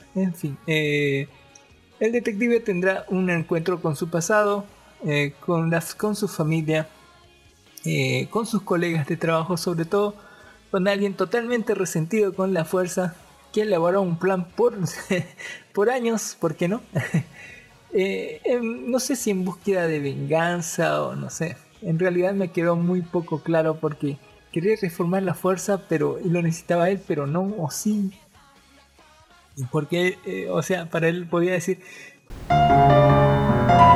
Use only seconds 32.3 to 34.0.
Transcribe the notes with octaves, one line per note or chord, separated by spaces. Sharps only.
D2 F5
C#3 F5
C#3 D5
C#2 D5
C#2
B2
F2 F5
B5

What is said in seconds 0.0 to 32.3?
En fin. eh, el detective tendrá un encuentro con su pasado, con, las, con su familia, con sus colegas de trabajo, sobre todo con alguien totalmente resentido con la fuerza, que elaboró un plan por, por años, ¿por qué no? Em, no sé si en búsqueda de venganza o no sé. En realidad me quedó muy poco claro porque quería reformar la fuerza, pero lo necesitaba él, pero no o sí. Porque, eh, o sea, para él podía decir,